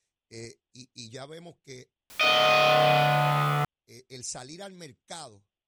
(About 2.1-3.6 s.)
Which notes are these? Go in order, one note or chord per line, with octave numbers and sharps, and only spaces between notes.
D3 D#5